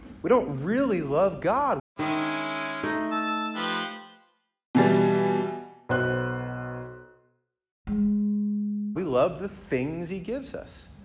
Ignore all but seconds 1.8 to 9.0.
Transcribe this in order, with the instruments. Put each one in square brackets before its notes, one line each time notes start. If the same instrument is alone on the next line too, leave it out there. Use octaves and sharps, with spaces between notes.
[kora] D#3 [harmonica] G#3 C#4 E4
[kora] A3 D#4
[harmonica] A5 E6
F3 G4 B4
[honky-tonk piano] B2 E3 G3
[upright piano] B1 B3 C5 F#6
[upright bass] G#3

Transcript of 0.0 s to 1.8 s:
We don't really love God.